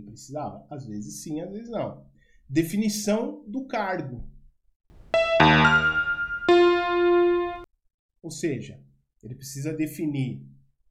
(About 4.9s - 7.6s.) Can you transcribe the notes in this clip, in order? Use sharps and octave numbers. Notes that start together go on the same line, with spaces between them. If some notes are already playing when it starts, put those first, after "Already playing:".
E5
D#2
F6
F4